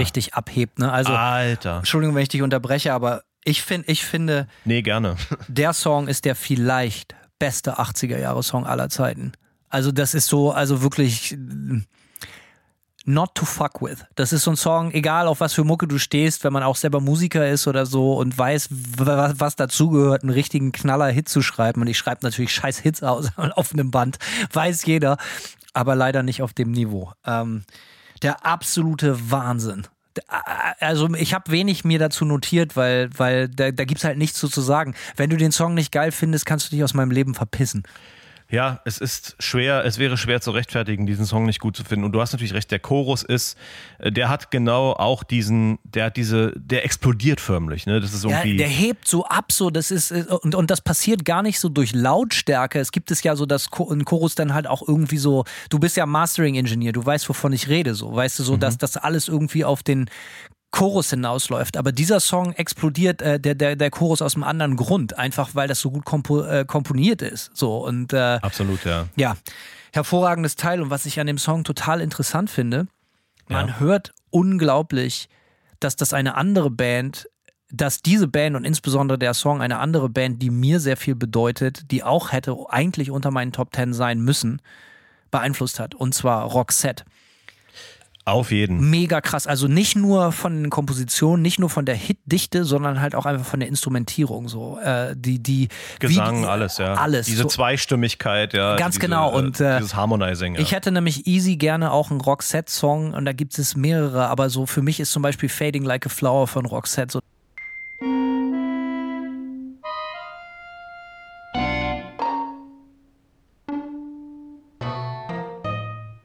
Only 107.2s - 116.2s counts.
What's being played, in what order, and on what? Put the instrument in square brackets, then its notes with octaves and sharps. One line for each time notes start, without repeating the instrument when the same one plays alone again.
[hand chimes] C7
[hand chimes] C4 [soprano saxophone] A#4
[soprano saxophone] E4
[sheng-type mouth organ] D#5 B5 C6
F5
[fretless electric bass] B1 B3 [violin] D4 F4 [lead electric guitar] F#5
[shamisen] C#4 A#5
[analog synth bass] D4
[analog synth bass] B2 [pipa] A3 B3 F#4
[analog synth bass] F3 [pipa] A#3
[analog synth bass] A2 [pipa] D#5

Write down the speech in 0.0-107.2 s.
richtig abhebt. Ne? Also, Alter. Entschuldigung, wenn ich dich unterbreche, aber ich, find, ich finde. Nee, gerne. Der Song ist der vielleicht beste 80er-Jahre-Song aller Zeiten. Also, das ist so, also wirklich Not to Fuck With. Das ist so ein Song, egal auf was für Mucke du stehst, wenn man auch selber Musiker ist oder so und weiß, was dazugehört, einen richtigen Knaller-Hit zu schreiben. Und ich schreibe natürlich scheiß Hits aus auf einem Band, weiß jeder, aber leider nicht auf dem Niveau. Ähm, der absolute Wahnsinn. Also ich habe wenig mir dazu notiert, weil, weil da, da gibt es halt nichts zu, zu sagen. Wenn du den Song nicht geil findest, kannst du dich aus meinem Leben verpissen. Ja, es ist schwer, es wäre schwer zu rechtfertigen, diesen Song nicht gut zu finden. Und du hast natürlich recht, der Chorus ist, äh, der hat genau auch diesen, der hat diese, der explodiert förmlich, ne? Das ist irgendwie. Ja, der hebt so ab, so, das ist, äh, und, und das passiert gar nicht so durch Lautstärke. Es gibt es ja so, dass ein Chorus dann halt auch irgendwie so, du bist ja Mastering-Engineer, du weißt, wovon ich rede, so, weißt du, so, mhm. dass das alles irgendwie auf den Chorus hinausläuft. Aber dieser Song explodiert äh, der, der, der Chorus aus einem anderen Grund, einfach weil das so gut kompo äh, komponiert ist. So und äh, absolut, ja. Ja, hervorragendes Teil. Und was ich an dem Song total interessant finde, man ja. hört unglaublich, dass das eine andere Band dass diese Band und insbesondere der Song eine andere Band, die mir sehr viel bedeutet, die auch hätte eigentlich unter meinen Top Ten sein müssen, beeinflusst hat. Und zwar Roxette. Auf jeden. Mega krass. Also nicht nur von den Kompositionen, nicht nur von der Hitdichte, sondern halt auch einfach von der Instrumentierung. So äh, die die Gesang, wie, alles ja. Alles. Diese so. Zweistimmigkeit, ja. Ganz diese, genau. Und äh, dieses Harmonizing. Ja. Ich hätte nämlich easy gerne auch einen Roxette-Song und da gibt es mehrere. Aber so für mich ist zum Beispiel Fading Like a Flower von Roxette so.